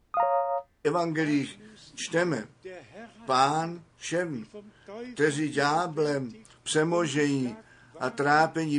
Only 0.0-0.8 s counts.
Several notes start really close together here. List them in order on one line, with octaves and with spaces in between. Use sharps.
D#6 F5 A#5 C#5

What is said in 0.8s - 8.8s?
evangelích čteme, pán všem, kteří ďáblem přemožení a trápení